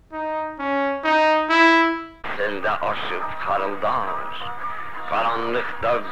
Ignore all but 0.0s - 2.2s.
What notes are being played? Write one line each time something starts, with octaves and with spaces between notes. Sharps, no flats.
D#4
C#4
D#4
E4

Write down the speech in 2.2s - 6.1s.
selde aşıp karıldar. Karanlıkta